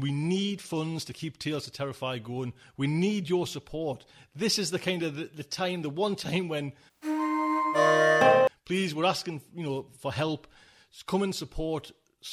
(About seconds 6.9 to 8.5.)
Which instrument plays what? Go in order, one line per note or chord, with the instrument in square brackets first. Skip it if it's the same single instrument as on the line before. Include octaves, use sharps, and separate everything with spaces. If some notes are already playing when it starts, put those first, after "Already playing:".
[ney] D#4
[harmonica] C6
[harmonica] D#3 F4 D5 [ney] D#5
[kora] C4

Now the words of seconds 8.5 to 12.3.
please, we're asking, you know, for help. Come and support